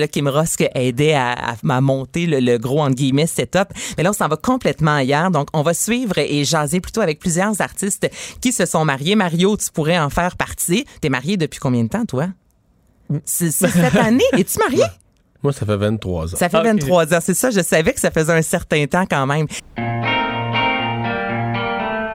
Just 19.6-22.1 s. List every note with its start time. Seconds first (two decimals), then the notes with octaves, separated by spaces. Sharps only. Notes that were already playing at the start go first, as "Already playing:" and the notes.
19.78 A#2
20.03 A3 C4 D#4 A#4
20.29 A#2
20.53 A3 C4 D#4 A#4
20.79 A#2
21.04 G3 A#3
21.29 A#2
21.54 G3 A#3
21.80 A3